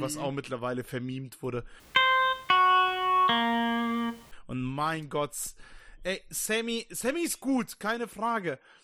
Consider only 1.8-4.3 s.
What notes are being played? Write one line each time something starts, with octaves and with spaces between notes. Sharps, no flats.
C5
F#4
A#3